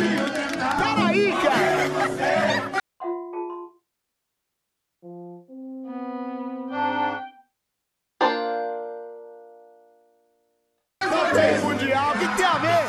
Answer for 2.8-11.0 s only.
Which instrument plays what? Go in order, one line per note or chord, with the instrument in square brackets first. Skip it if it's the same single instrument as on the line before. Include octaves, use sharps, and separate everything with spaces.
[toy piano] F4 E5 F#5 C6
F4 G#4 A5
C6
[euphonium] F3
C4
[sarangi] B3
[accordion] G#2 D4 [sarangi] G5
[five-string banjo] A#3 D4 F4 C5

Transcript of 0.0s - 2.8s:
Peraí, cara!